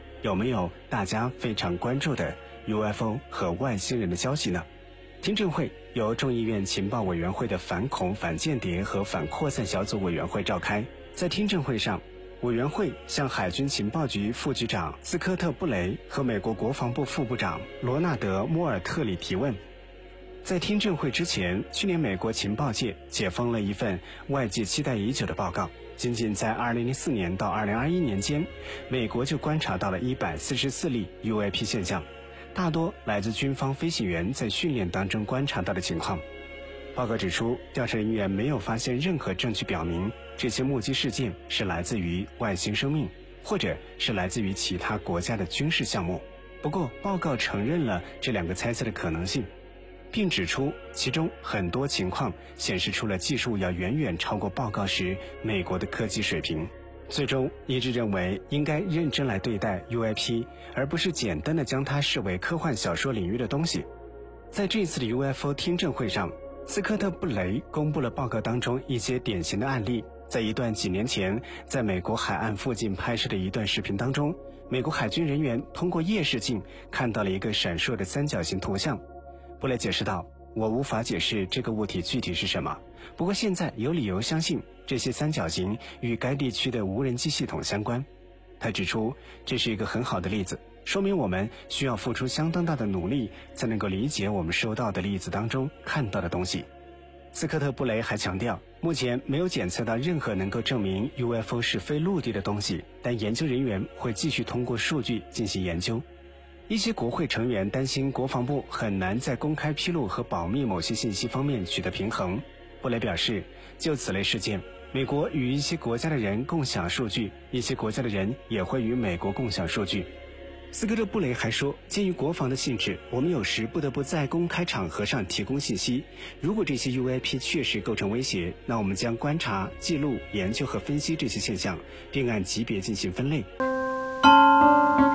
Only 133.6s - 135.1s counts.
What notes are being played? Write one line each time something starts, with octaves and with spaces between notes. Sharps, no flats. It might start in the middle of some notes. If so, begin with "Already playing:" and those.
Already playing: C4 C6 G6
C#4 A5 C6 F6
D4
C#4